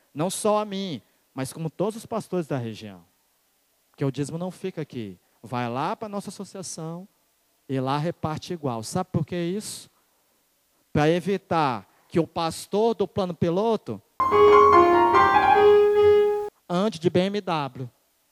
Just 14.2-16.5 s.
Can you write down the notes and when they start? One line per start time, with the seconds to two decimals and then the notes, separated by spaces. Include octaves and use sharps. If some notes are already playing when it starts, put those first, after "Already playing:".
Already playing: C6
14.32 G#4 C#6
14.48 C#6
14.52 C6
14.73 F4 C6
14.93 A#5
15.14 G4 C6
15.34 G#5
15.42 G5
15.49 G#5
15.55 G#4
15.96 G#4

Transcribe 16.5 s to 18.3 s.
ande de BMW.